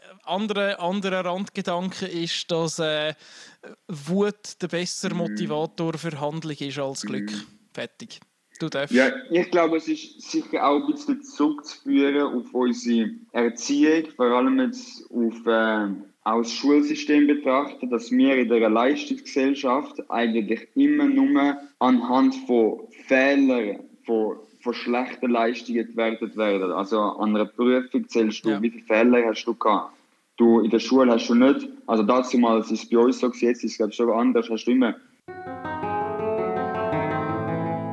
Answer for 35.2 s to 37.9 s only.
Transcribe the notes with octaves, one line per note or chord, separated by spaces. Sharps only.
F#4
C4
D#4
G#3
A3
A3
F#3
C4
A3
D#3
C4
A2
E3
E3